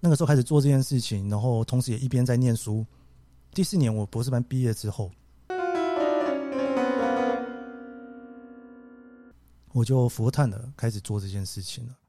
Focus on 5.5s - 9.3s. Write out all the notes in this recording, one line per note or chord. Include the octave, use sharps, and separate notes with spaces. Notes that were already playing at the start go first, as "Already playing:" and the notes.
Already playing: F#4
F4
E4
D4
D#4
D4
C#4
C4
C#4
C4
B3
A#3
B3
B3
A#3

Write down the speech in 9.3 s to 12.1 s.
我就佛探的开始做这件事情了。